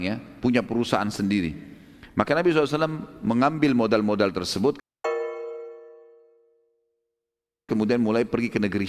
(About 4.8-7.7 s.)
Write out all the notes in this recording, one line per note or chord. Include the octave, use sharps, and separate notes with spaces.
F4 A#4 B4 D#5 G5 C#6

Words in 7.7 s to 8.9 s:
kemudian mulai pergi ke negeri